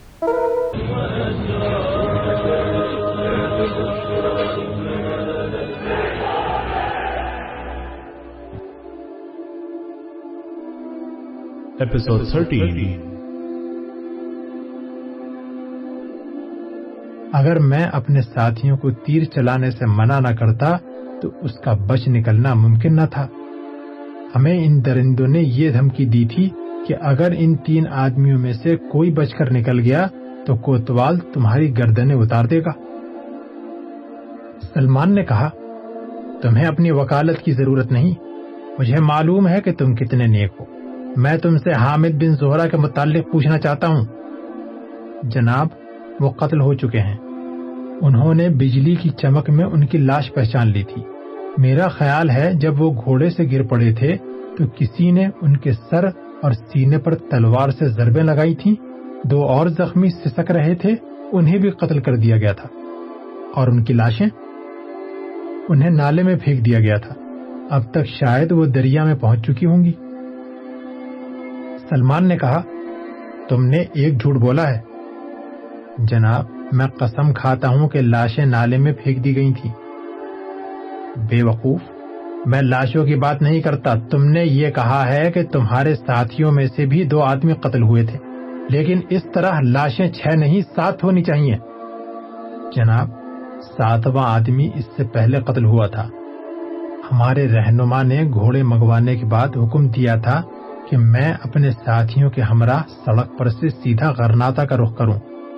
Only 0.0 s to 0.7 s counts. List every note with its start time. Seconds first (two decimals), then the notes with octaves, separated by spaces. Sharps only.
0.22 E4
0.27 A#4
0.33 B4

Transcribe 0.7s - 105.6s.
Episode 13 اگر میں اپنے ساتھیوں کو تیر چلانے سے منع نہ کرتا، تو اس کا بچ نکلنا ممکن نہ تھا۔ ہمیں ان درندوں نے یہ دھمکی دی تھی کہ اگر ان تین آدمیوں میں سے کوئی بچ کر نکل گیا، تو کوتوال تمہاری گردنیں اتار دے گا۔ سلمان نے کہا، تمہیں اپنی وکالت کی ضرورت نہیں، مجھے معلوم ہے کہ تم کتنے نیک ہو۔ میں تم سے حامد بن زہرا کے متعلق پوچھنا چاہتا ہوں۔ جناب، وہ قتل ہو چکے ہیں۔ انہوں نے بجلی کی چمک میں ان کی لاش پہچان لی تھی۔ میرا خیال ہے جب وہ گھوڑے سے گر پڑے تھے تو کسی نے ان کے سر اور سینے پر تلوار سے ضربیں لگائی تھی دو اور زخمی سسک رہے تھے، انہیں بھی قتل کر دیا گیا تھا۔ اور ان کی لاشیں؟ انہیں نالے میں پھینک دیا گیا تھا۔ اب تک شاید وہ دریا میں پہنچ چکی ہوں گی۔ سلمان نے کہا، تم نے ایک جھوٹ بولا ہے۔ جناب، میں قسم کھاتا ہوں کہ لاشیں نالے میں پھینک دی گئی تھی بے وقوف، میں لاشوں کی بات نہیں کرتا۔ تم نے یہ کہا ہے کہ تمہارے ساتھیوں میں سے بھی دو آدمی قتل ہوئے تھے۔ لیکن اس طرح لاشیں چھ نہیں، سات ہونی چاہیے۔ جناب، ساتواں آدمی اس سے پہلے قتل ہوا تھا۔ ہمارے رہنما نے گھوڑے منگوانے کے بعد حکم دیا تھا کہ میں اپنے ساتھیوں کے ہمراہ سڑک پر سے سیدھا غرناتا کا رخ کروں